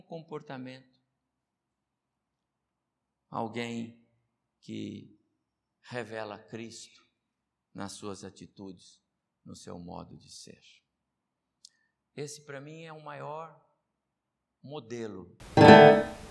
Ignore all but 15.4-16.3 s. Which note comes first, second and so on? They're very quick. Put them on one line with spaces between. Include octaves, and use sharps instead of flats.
D#3 D3 B3 A3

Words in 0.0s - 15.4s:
comportamento alguém que revela Cristo nas suas atitudes, no seu modo de ser. Esse, para mim, é o maior modelo